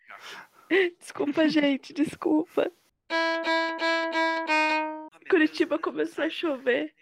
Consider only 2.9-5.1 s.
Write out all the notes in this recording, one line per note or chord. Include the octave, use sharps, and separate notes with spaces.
E4
E4
E4
E4
D#4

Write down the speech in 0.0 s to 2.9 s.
Desculpa, gente, desculpa.